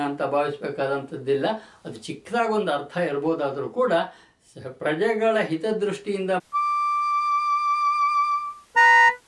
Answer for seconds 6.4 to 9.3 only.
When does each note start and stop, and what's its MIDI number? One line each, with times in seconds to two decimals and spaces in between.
6.54 8.60 86
8.76 9.10 71
8.76 9.08 82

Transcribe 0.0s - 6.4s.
ಅಂತ ಭಾವಿಸಬೇಕಾದಂಥದ್ದಿಲ್ಲ. ಅದು ಚಿಕ್ಕದಾಗೊಂದು ಅರ್ಥ ಇರ್ಬೋದಾದರೂ ಕೂಡ ಪ್ರಜೆಗಳ ಹಿತದೃಷ್ಟಿಯಿಂದ